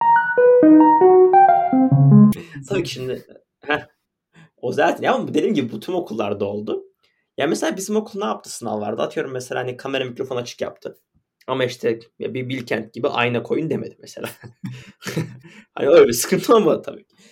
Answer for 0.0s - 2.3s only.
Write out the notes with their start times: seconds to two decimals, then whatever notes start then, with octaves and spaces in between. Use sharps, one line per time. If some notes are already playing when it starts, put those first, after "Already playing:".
0.01 A#5
0.16 F#6
0.38 B4
0.63 D#4
0.80 A#5
1.01 F#4
1.33 G5
1.49 F5
1.73 C4
1.92 C#3
2.11 G#3